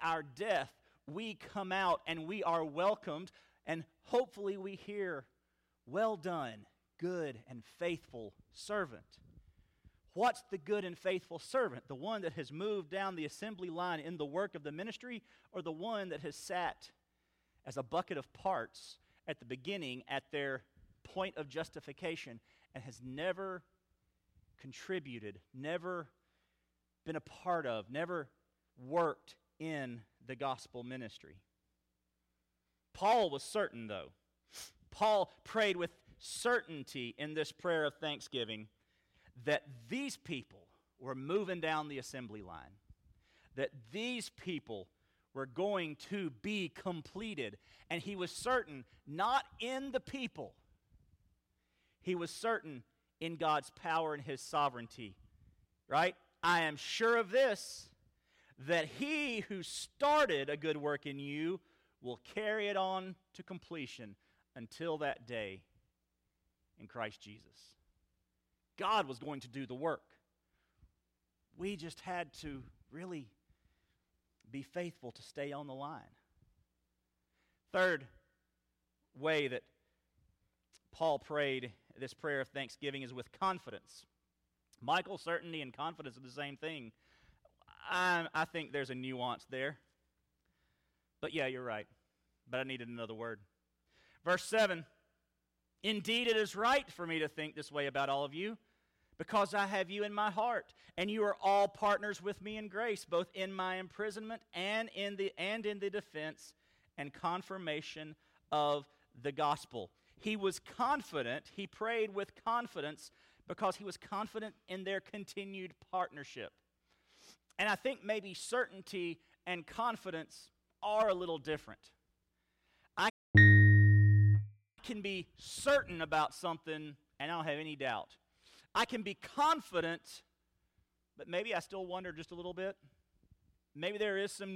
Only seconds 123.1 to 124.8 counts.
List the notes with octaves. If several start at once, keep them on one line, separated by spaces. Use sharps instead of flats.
G#2 A#6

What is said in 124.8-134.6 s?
can be certain about something and I don't have any doubt. I can be confident, but maybe I still wonder just a little bit. Maybe there is some